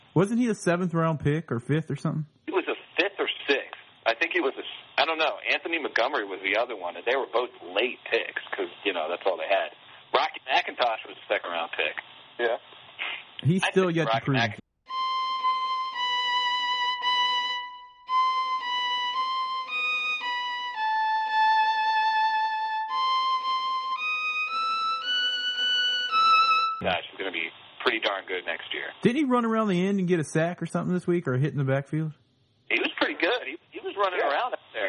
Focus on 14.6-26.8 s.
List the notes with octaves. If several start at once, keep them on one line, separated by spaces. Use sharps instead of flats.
C6
C6
B5
B5
C6
B5
C6
D#6
B5
A5
A5
C6
C6
D#6
E6
F#6
F#6
E6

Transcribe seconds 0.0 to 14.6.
Wasn't he a seventh round pick or fifth or something? He was a fifth or sixth. I think he was a. I don't know. Anthony Montgomery was the other one, and they were both late picks because you know that's all they had. Rocky McIntosh was a second round pick. Yeah. He's I still think yet to Rocky prove himself.